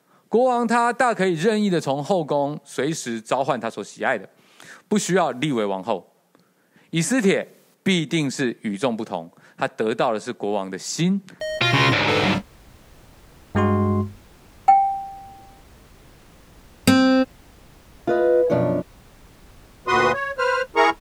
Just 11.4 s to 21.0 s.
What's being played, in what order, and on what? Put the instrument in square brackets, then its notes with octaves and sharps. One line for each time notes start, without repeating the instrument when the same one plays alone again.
[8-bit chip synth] D#5
[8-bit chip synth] B2 C6 A#6 [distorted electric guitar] F4
[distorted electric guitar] C#3 F4
D2 G#2
[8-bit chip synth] A4 B4
F#3 G3
[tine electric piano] G2 G#3 F#4 C6
[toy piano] G5
[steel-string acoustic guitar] C4
F4 B4 D#5
F#2 B2 F3 D4 C#5
[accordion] D2 A#2 F#4 B4 C6 D#6
C#5
B4 C5 F6
E4 G#4 A#4 A#5 C#6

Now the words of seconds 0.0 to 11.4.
国王他大可以任意的从后宫随时召唤他所喜爱的，不需要立为王后。以斯帖必定是与众不同，他得到的是国王的心，